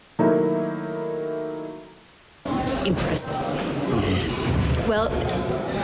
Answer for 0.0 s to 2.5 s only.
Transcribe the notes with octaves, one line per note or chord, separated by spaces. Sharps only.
D#3 F#3 A3 A#3 D#4 E4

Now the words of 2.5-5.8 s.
impressed. Mm-hmm. Well,